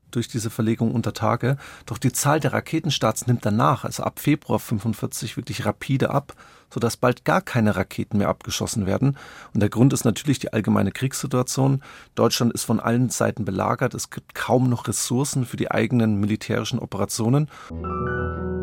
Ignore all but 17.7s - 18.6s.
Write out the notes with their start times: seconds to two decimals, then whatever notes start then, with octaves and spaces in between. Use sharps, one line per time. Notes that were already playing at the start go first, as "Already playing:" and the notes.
Already playing: E2
17.80 F#3 E6
17.90 D6
17.99 B2
18.07 F#6
18.18 E2 E6
18.37 F#3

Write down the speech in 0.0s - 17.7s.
durch diese Verlegung unter Tage. Doch die Zahl der Raketenstarts nimmt danach, also ab Februar 45 wirklich rapide ab, sodass bald gar keine Raketen mehr abgeschossen werden. Und der Grund ist natürlich die allgemeine Kriegssituation. Deutschland ist von allen Seiten belagert. Es gibt kaum noch Ressourcen für die eigenen militärischen Operationen.